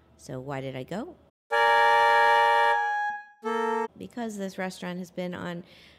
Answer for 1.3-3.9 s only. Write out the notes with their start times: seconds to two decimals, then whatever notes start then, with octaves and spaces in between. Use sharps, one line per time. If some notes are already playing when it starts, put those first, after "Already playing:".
1.52 A#4 D5 G#5
3.45 A#3 A4